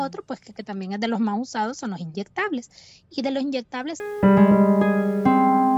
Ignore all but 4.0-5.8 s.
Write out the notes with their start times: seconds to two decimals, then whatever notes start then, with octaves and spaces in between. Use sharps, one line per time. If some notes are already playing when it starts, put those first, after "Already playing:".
Already playing: G#4
4.23 G3
4.37 G#3
4.51 G3
4.81 G#4
5.25 C4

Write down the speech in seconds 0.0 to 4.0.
otro, pues que, que, también es de los más usados, son los inyectables. Y de los inyectables